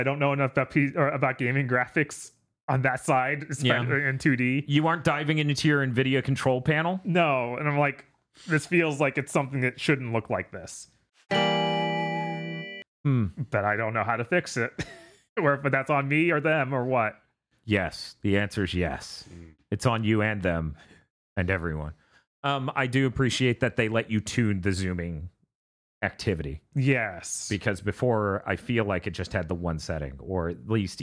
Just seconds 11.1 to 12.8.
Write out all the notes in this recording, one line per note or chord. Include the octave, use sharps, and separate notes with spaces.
E3 G3 A#3 G#5 B6 D7 F#7